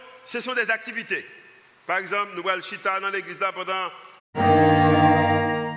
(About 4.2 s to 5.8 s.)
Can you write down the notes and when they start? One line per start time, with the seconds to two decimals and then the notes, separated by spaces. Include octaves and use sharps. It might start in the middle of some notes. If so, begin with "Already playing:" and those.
4.37 G2 D#3 A#3 G5 A#5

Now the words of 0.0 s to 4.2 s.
ce sont des activités. Par exemple, nous allons chita dans l'église pendant